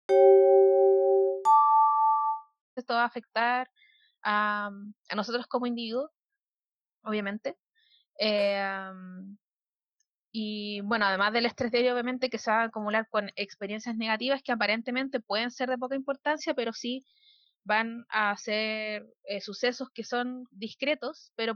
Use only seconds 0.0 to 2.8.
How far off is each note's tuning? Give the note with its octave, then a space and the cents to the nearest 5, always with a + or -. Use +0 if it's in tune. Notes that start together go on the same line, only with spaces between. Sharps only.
G4 -20 C#5 -20 G5 -10
A5 +0 D6 -10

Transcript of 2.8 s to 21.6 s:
esto va a afectar a, nosotros como individuos, obviamente. Eh, y bueno, además del estrés diario, obviamente, que se va a acumular con experiencias negativas que aparentemente pueden ser de poca importancia, pero sí van a ser sucesos que son discretos, pero